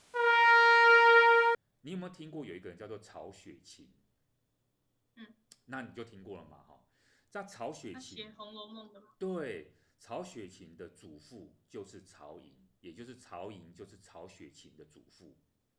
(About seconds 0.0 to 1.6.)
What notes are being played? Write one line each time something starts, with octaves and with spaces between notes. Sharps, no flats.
A#4